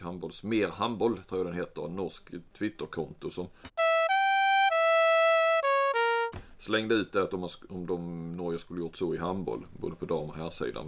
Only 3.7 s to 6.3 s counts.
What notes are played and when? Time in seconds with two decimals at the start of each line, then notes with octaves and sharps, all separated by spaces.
3.78 E5
4.09 G5
4.71 E5
5.63 C#5
5.94 A#4